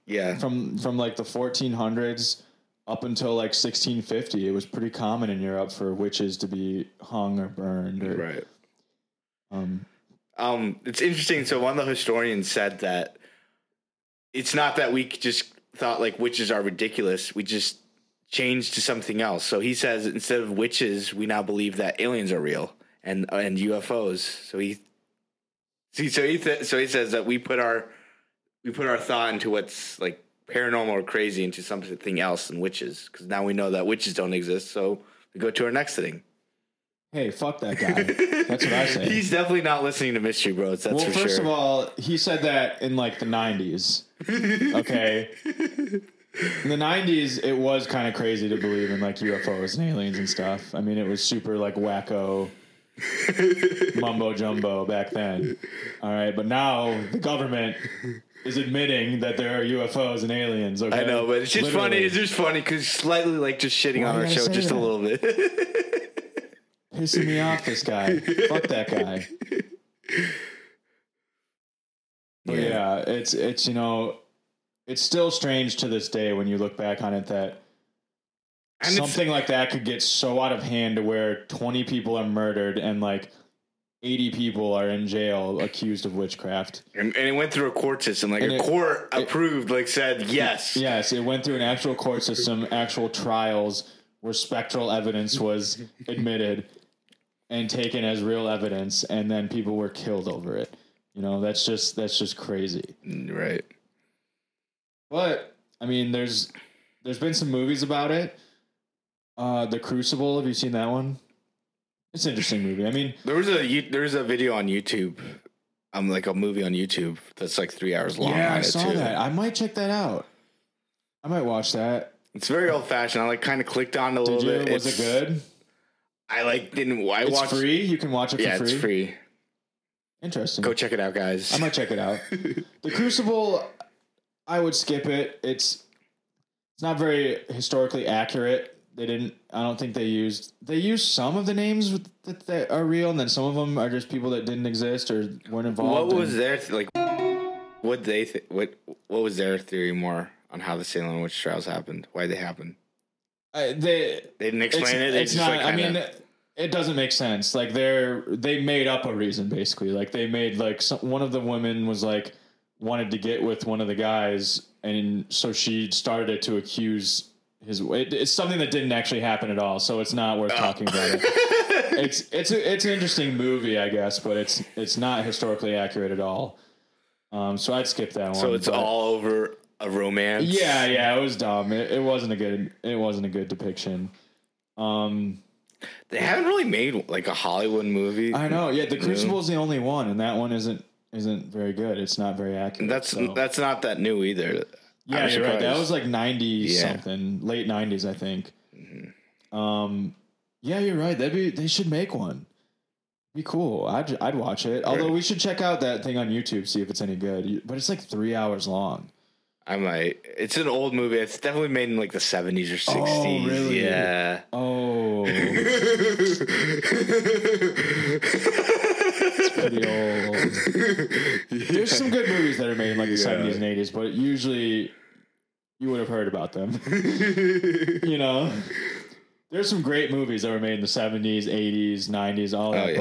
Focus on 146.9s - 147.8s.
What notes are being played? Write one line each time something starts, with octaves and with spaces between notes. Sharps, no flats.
F4
E4
F#4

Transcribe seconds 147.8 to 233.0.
What they th- what what was their theory more on how the Salem witch trials happened? Why they happened? Uh, they They didn't explain it's, it. They it's not. like, I mean, kinda- it doesn't make sense. Like they're they made up a reason basically. Like they made like some, one of the women was like wanted to get with one of the guys, and so she started it to accuse his. It, it's something that didn't actually happen at all, so it's not Oh. worth talking about it. It's it's a, it's an interesting movie, I guess, but it's it's not historically accurate at all. Um, so I'd skip that one. so it's but- all over a romance. yeah, yeah, it was dumb. It, it wasn't a good. It wasn't a good depiction. Um, They haven't really made like a Hollywood movie. I know. Yeah, the Crucible is the only one, and that one isn't isn't very good. It's not very accurate. That's so- that's not that new either. Yeah, you're right. That was like ninety Yeah. something, late nineties, I think. Mm-hmm. Um, yeah, you're right. That'd be they should make one. Be cool. I'd I'd watch it. Although we should check out that thing on YouTube, see if it's any good. But it's like three hours long. I might. It's an old movie. It's definitely made in like the seventies or sixties. Oh, really? Yeah. Oh, it's pretty old. There's some good movies that are made in like the Yeah. 70s and 80s, but usually you would have heard about them. you know, there's some great movies that were made in the 70s, 80s, 90s, all that, Oh,